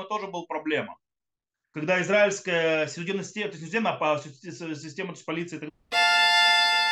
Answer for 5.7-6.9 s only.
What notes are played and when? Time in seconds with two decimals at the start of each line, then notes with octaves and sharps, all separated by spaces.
5.92 F5 A5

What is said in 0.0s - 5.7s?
тоже был проблема. Когда израильская судебная система, система, система полиции и так